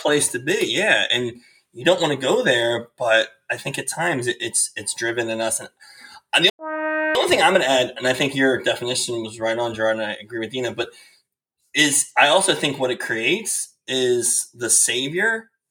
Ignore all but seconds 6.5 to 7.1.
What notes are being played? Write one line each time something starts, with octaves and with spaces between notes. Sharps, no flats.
D#4